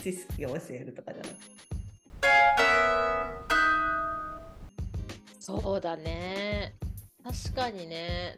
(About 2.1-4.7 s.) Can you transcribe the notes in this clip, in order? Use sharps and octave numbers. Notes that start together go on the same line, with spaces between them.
C#5 F5 G#5
B3 C#4 A#4 E5
D#4 E5 F#6 G6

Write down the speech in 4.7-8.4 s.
そうだね。確かにね。